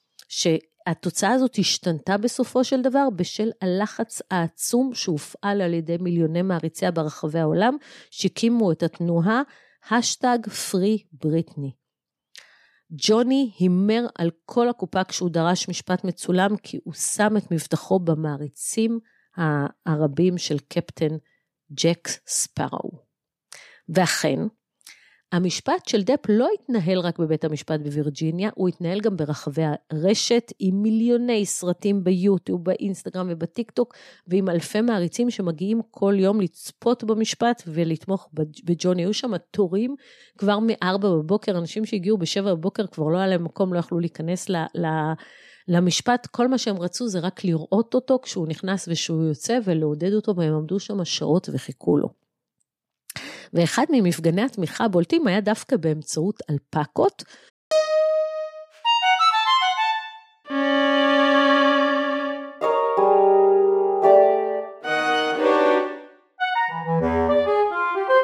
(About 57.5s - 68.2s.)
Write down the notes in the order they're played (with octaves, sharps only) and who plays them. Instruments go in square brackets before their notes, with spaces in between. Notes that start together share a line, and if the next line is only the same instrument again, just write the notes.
[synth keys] D#5
[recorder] A#5
F#5
E6
A5
C6
F#5
A5
[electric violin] C#4 D5
[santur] A#4 C#5 D#5 F5
G3 G#4
A3 G4 D5 D6
[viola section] D#3 A#4 D#5 F#5
D4 D#4 F#4 G4 B4 C#5
[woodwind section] F#5
A#5
E3
E3
E2
D5
G#4
F4
G4
C5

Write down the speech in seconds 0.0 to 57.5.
ש... התוצאה הזאת השתנתה בסופו של דבר בשל הלחץ העצום שהופעל על ידי מיליוני מעריציה ברחבי העולם, שהקימו את התנועה השטג פרי בריטני. ג'וני הימר על כל הקופה כשהוא דרש משפט מצולם כי הוא שם את מבטחו במעריצים הרבים של קפטן ג'ק ספארו. ואכן, המשפט של דפ לא התנהל רק בבית המשפט בווירג'יניה, הוא התנהל גם ברחבי הרשת עם מיליוני סרטים ביוטיוב, באינסטגרם ובטיק טוק, ועם אלפי מעריצים שמגיעים כל יום לצפות במשפט ולתמוך בג'וני. היו שם תורים כבר מ-4 בבוקר, אנשים שהגיעו ב-7 בבוקר כבר לא היה להם מקום, לא יכלו להיכנס ל... ל למשפט, כל מה שהם רצו זה רק לראות אותו כשהוא נכנס ושהוא יוצא ולעודד אותו, והם עמדו שם שעות וחיכו לו. ואחד ממפגני התמיכה הבולטים היה דווקא באמצעות אלפקות,